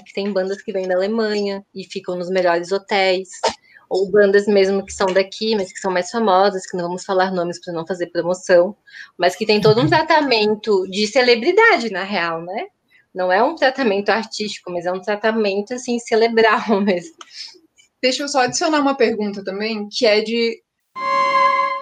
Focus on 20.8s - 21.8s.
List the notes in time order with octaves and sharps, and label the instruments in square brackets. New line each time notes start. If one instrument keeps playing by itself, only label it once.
[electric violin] C#5 C6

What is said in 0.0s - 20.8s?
Que tem bandas que vêm da Alemanha e ficam nos melhores hotéis, ou bandas mesmo que são daqui, mas que são mais famosas, que não vamos falar nomes para não fazer promoção, mas que tem todo um tratamento de celebridade, na real, né? Não é um tratamento artístico, mas é um tratamento assim celebral mesmo. Deixa eu só adicionar uma pergunta também, que é de